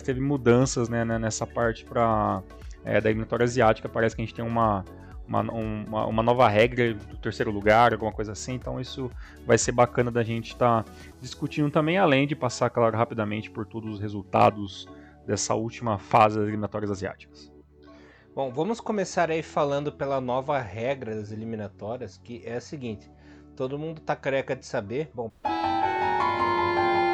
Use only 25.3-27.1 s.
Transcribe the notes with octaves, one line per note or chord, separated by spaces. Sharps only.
E4 F#5 G#5
G5 A5
F#4 G5 A5
G#5 A#5
F4 B5 C#6
A#5 C6
A5 B5
G5 A5
G5 A5